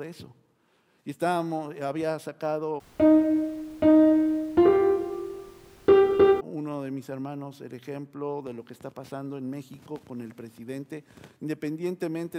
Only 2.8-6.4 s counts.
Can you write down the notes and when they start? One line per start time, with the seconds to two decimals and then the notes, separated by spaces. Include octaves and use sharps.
3.00 D#4
3.82 D#4
4.57 F4
4.65 G4
5.88 G4
6.19 G4